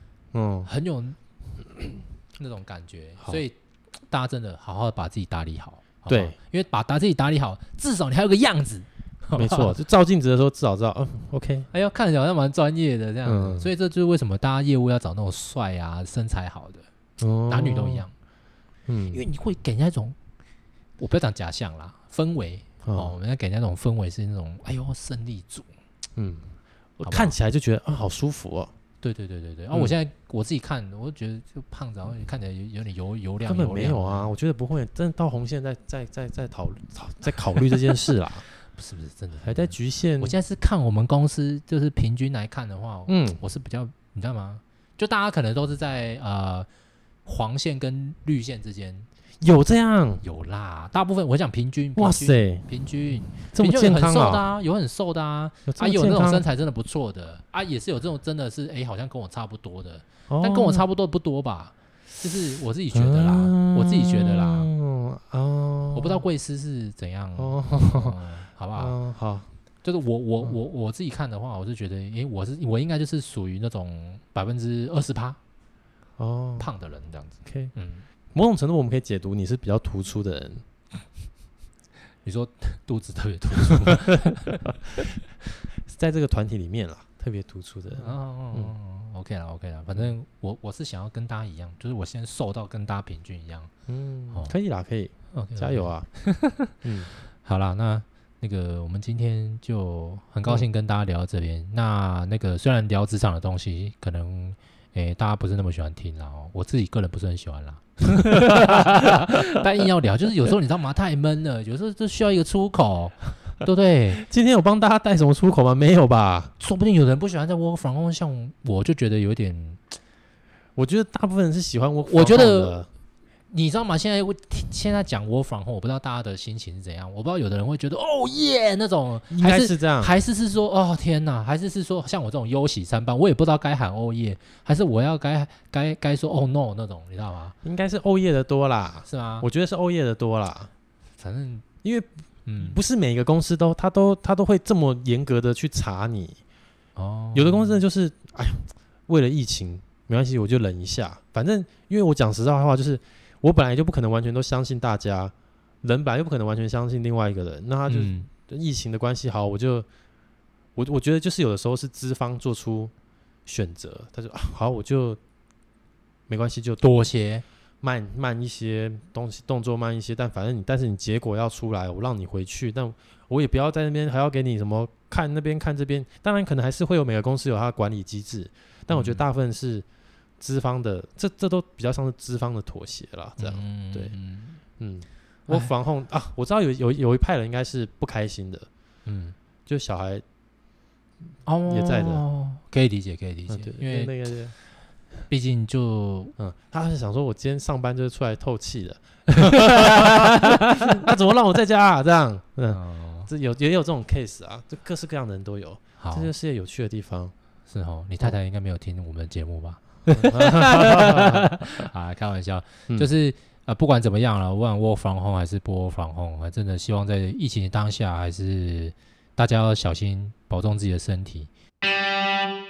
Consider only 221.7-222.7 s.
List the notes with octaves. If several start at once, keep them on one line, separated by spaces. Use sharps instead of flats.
G3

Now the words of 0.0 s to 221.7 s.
嗯，很有那种感觉，所以大家真的好好的把自己打理好。对，因为把把自己打理好，至少你还有个样子。没错， 就照镜子的时候至少知道，嗯，OK。哎呦，看起来好像蛮专业的这样子。嗯、所以这就是为什么大家业务要找那种帅啊、身材好的，哦、男女都一样。嗯，因为你会给人家一种，我不要讲假象啦，氛围哦，我们要、给人家那种氛围是那种，哎呦，胜利组。嗯，我看起来就觉得啊，好舒服哦。对对对对对。啊，我现在我自己看，我觉得就胖子，然后看起来有有点油油亮。根本没有啊，我觉得不会，真的到红线在在在在讨在考虑这件事啦。不是不是，真的还在局限。我现在是看我们公司，就是平均来看的话，嗯，我是比较，你知道吗？就大家可能都是在呃黄线跟绿线之间，有这样？有啦。大部分我讲平均，哇塞，平均。这么健康啊，有很瘦的啊，啊有那种身材真的不错的。啊，也是有这种真的是哎，好像跟我差不多的，但跟我差不多不多吧，就是我自己觉得啦，我自己觉得啦，哦，我不知道贵司是怎样。哦。好不好？嗯、好，就是我我我我自己看的话，我是觉得，诶，我是我应该就是属于那种百分之二十趴哦胖的人这样子。OK，嗯，某种程度我们可以解读你是比较突出的人。你说肚子特别突出，在这个团体里面啦，特别突出的人。哦，嗯，OK 啦，OK 啦，反正我我是想要跟大家一样，就是我先瘦到跟大家平均一样。嗯，哦、可以啦，可以，OK，加油啊。嗯，好啦，那。那个，我们今天就很高兴跟大家聊到这边。嗯、那那个，虽然聊职场的东西，可能诶大家不是那么喜欢听，然后我自己个人不是很喜欢啦。但硬要聊，就是有时候你知道吗？太闷了，有时候就需要一个出口，对不对？今天有帮大家带什么出口吗？没有吧？说不定有人不喜欢在 work from home，像我就觉得有点，我觉得大部分人是喜欢 work。我觉得。你知道吗？现在我 现在讲 work from home，我不知道大家的心情是怎样。我不知道有的人会觉得哦耶那种，应该是这样，还是是说哦天哪，还是是说像我这种忧喜参半，我也不知道该喊哦耶，还是我要该该该说哦 no 那种，你知道吗？应该是哦耶的多啦，是吗？我觉得是哦耶的多啦。反正因为嗯，不是每一个公司都他都他都会这么严格的去查你哦。有的公司就是哎呀，为了疫情没关系，我就忍一下。反正因为我讲实在话，就是。我本来就不可能完全都相信大家，人本来就不可能完全相信另外一个人。那他就、嗯、疫情的关系，好，我就我我觉得就是有的时候是资方做出选择，他说、啊、好，我就没关系，就妥协，慢慢一些东西，动作慢一些，但反正你，但是你结果要出来，我让你回去，但我也不要在那边还要给你什么看那边看这边。当然，可能还是会有每个公司有它的管理机制，但我觉得大部分是。资方的这这都比较像是资方的妥协啦，这样、嗯、对，嗯，我防控啊，我知道有有有一派人应该是不开心的，嗯，就小孩哦。也在的，哦、可以理解可以理解，对因为那个毕竟就嗯，他是想说我今天上班就是出来透气的，他怎么让我在家啊？这样，嗯，哦、这有也有这种 case 啊，这各式各样的人都有，好。这就是世界有趣的地方，是哦，你太太应该没有听我们的节目吧？啊，开玩笑，嗯、就是 呃，不管怎么样了，无论 work from home 还是不 work from home，还真的希望在疫情当下，还是 大家要小心，保重自己的身体。